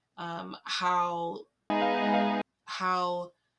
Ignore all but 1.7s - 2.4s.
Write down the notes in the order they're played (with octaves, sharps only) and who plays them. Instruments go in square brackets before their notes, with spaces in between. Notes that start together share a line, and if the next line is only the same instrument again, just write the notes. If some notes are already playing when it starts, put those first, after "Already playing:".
Already playing: [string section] G#3 B3 D#4 G#4 [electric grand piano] E5
[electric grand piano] F5
F5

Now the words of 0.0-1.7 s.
um, how